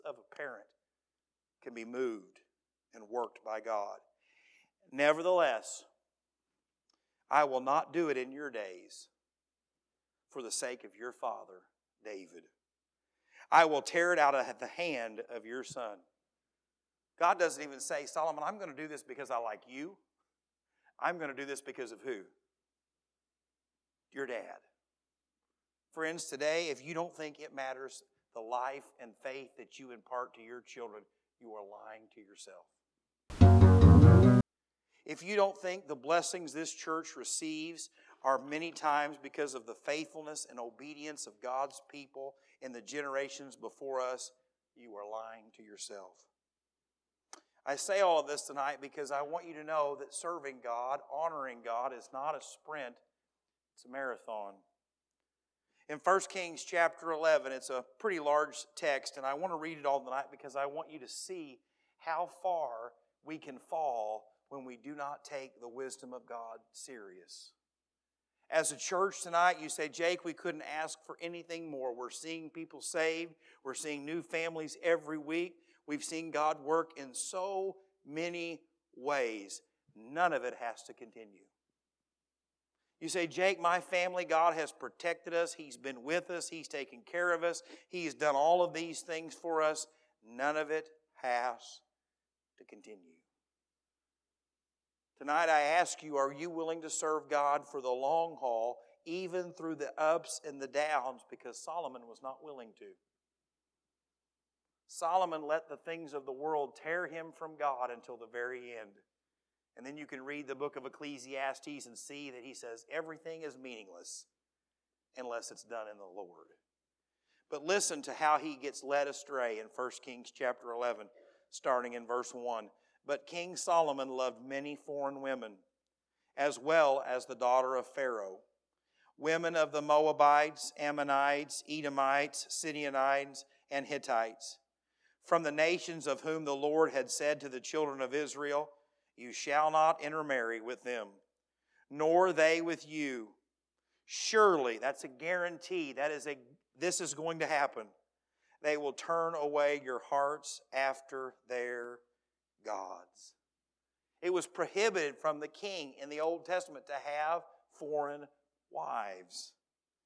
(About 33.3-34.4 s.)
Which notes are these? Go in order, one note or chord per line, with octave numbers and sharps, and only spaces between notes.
F#2 A#3
F#2
E2 G2
D3
F#2 A#2 E3
F#3
B2 G3